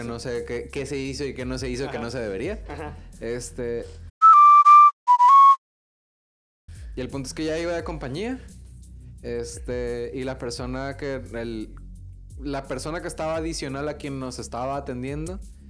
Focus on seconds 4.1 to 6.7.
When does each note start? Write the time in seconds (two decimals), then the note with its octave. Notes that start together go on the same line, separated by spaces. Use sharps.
4.22 E6
4.33 D6
4.65 D6
5.08 B5
5.19 B5
5.29 C#6